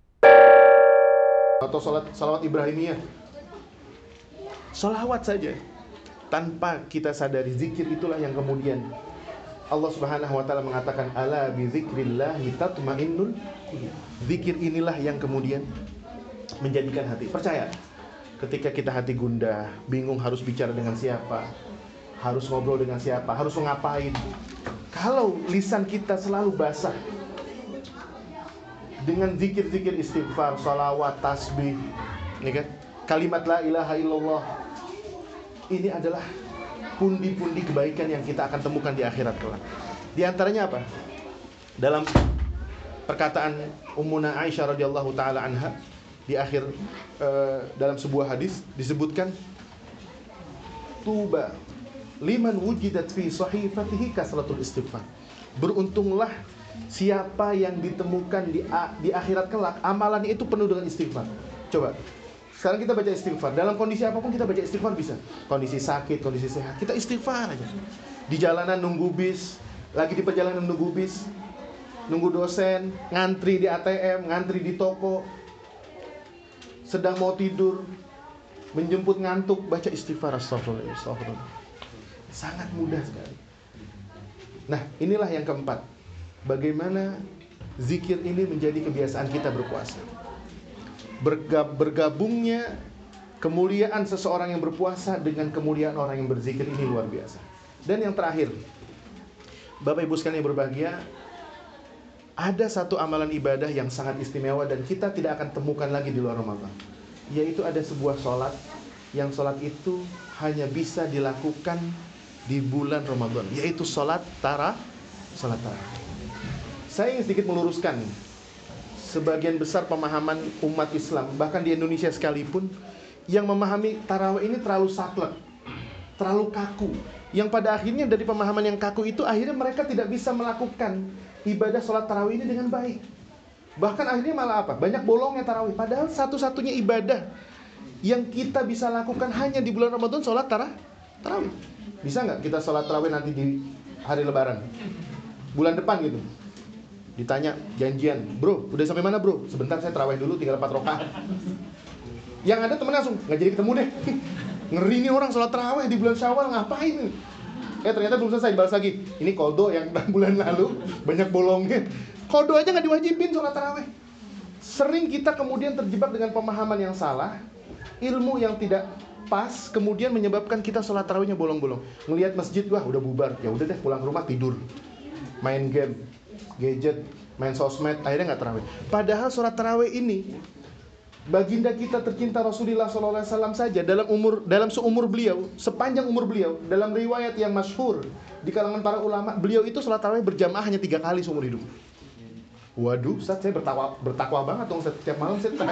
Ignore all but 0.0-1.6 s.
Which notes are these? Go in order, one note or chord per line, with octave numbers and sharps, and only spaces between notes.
A#4 C#5 D5 G5